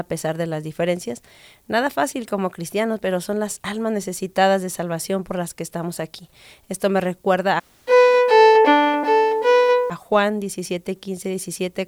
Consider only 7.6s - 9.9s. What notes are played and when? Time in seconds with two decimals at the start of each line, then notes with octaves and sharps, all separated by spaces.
7.89 B4
8.29 A4
8.67 D4
9.05 A4
9.43 B4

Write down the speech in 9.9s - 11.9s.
a Juan 17, 15, 17,